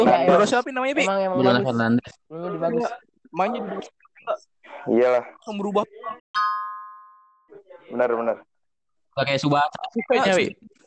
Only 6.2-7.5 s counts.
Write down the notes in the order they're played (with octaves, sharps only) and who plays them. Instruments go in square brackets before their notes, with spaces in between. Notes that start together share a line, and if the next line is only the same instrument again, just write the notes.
[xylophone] C6 D#6 F#6 G#6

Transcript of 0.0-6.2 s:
Bruno siapa namanya Pi? Emang emang Bruno bagus. Fernandes. Di bagus. Mainnya di- Iyalah, berubah